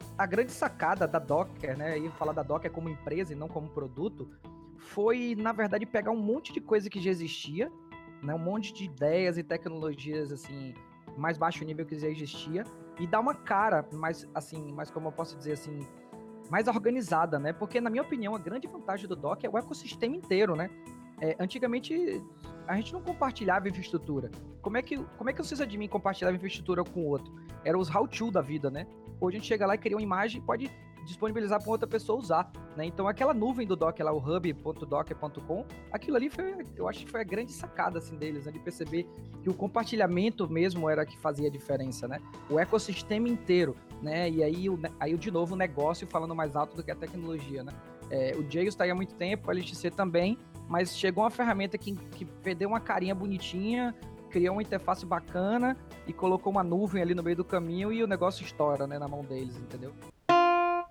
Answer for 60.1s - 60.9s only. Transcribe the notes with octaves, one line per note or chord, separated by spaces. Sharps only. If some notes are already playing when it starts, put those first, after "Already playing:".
F4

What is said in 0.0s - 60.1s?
a grande sacada da Docker, né, e falar da Docker como empresa e não como produto, foi na verdade pegar um monte de coisa que já existia, né, um monte de ideias e tecnologias assim mais baixo nível que já existia e dar uma cara mais assim, mais como eu posso dizer assim, mais organizada, né? Porque, na minha opinião, a grande vantagem do Docker é o ecossistema inteiro, né? É, antigamente, a gente não compartilhava infraestrutura. Como é que, como é que o sysadmin compartilhava infraestrutura com o outro? Era os how-to da vida, né? Hoje a gente chega lá e cria uma imagem e pode disponibilizar para outra pessoa usar, né? Então aquela nuvem do Docker lá, o hub.docker.com, aquilo ali foi, eu acho que foi a grande sacada assim deles, né? de perceber que o compartilhamento mesmo era que fazia a diferença, né? O ecossistema inteiro, né? E aí, o, aí de novo o negócio falando mais alto do que a tecnologia, né? É, o Jails está aí há muito tempo, a LXC também, mas chegou uma ferramenta que, que perdeu uma carinha bonitinha, criou uma interface bacana e colocou uma nuvem ali no meio do caminho e o negócio estoura, né, na mão deles, entendeu?